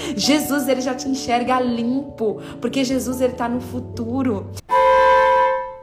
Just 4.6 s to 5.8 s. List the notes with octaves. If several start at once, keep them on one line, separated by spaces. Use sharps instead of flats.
A4 C5 B5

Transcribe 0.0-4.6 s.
Jesus, ele já te enxerga limpo, porque Jesus, ele está no futuro.